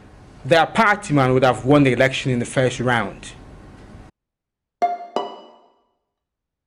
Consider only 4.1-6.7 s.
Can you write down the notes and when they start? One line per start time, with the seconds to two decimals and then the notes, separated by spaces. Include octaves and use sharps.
4.82 F5
5.16 B5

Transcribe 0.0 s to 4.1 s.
their party man would have won the election in the first round.